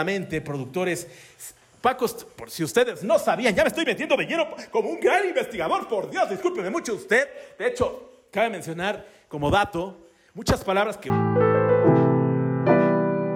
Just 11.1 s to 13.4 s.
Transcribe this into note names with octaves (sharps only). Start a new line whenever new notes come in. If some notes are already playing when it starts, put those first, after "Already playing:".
Already playing: A2 E3 A3 G4
B4
A4
C5
B4
C3 E3 A3 E4 A4
E3 G3 B3 E4 B4 D5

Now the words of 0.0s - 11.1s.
mente, productores, Paco, por si ustedes no sabían, ya me estoy metiendo de lleno como un gran investigador, por Dios, discúlpeme mucho usted, de hecho, cabe mencionar como dato, Muchas palabras que